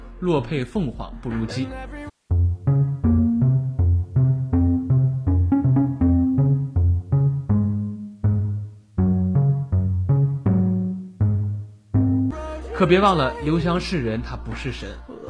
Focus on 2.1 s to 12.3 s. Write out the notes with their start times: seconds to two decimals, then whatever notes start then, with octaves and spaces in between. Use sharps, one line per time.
2.31 F2
2.67 C#3
3.04 F2 A#3
3.42 C3
3.79 F2
4.16 C3
4.53 F2 C4
4.90 C3
5.27 F2 C#4
5.52 C#4
5.64 C3
5.76 C#4
6.01 F2 C4
6.38 C#3
6.76 F2
7.12 C#3
7.49 G#2 G#3
8.24 G#2
8.98 F#2 F#3
9.35 C#3
9.72 F#2
10.09 C#3
10.46 G#2 F#3
11.21 G#2
11.94 G#2 C4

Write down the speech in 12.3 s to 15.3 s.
可别忘了，刘翔是人，他不是神。